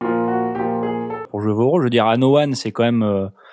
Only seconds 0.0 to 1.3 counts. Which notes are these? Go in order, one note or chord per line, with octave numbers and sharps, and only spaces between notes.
A#2 F3 F4
F#4
A#2 F3 G4
G#4
A4